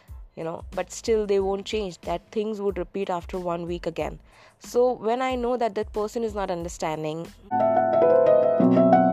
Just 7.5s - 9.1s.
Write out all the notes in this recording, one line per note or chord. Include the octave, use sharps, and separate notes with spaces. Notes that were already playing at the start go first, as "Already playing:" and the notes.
Already playing: A2 C4 F#5 A5
E5
F#5
E5
B4
C5
D#5
E5
B2 F#3 C4
E5
F#5